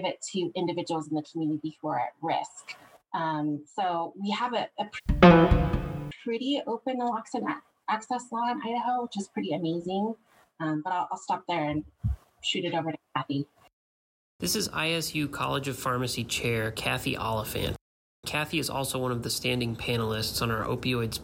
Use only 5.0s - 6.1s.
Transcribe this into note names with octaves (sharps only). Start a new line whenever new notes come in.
D3
F3
E3
D3
D3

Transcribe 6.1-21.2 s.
pretty open naloxone access law in Idaho, which is pretty amazing. Um, but I'll, I'll stop there and shoot it over to Kathy. This is ISU College of Pharmacy Chair Kathy Oliphant. Kathy is also one of the standing panelists on our Opioids